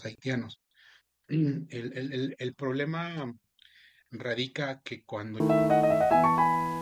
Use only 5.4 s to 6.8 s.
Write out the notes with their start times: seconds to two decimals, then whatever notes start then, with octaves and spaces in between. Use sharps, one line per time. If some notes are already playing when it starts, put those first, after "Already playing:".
Already playing: D#3 A3 E4
5.49 E5
5.70 D#5 F#5
5.83 D#5
5.90 E5
6.00 D#5 F#5
6.10 E3 B3 E4 E5 G#5
6.24 A5 C#6
6.38 G#5 B5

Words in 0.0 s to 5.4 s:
haitianos. El, problema radica que cuando